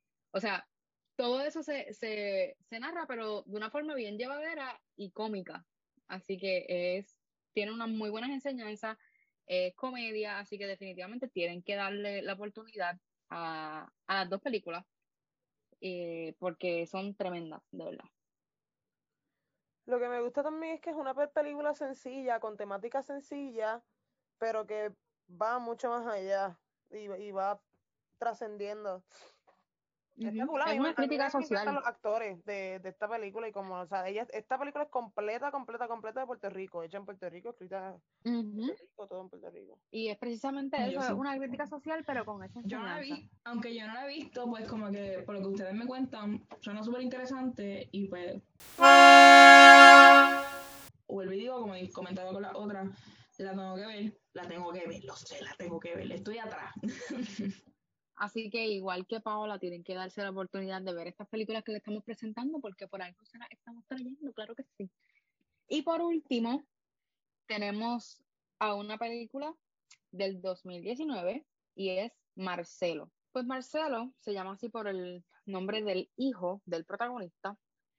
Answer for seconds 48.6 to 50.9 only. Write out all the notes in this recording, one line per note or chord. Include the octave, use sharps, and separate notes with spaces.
C#4 F4